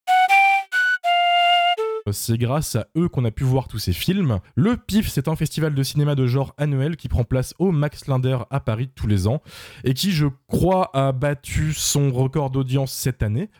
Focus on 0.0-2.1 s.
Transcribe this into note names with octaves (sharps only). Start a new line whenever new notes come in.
F#5
G5
F#6
F5
A4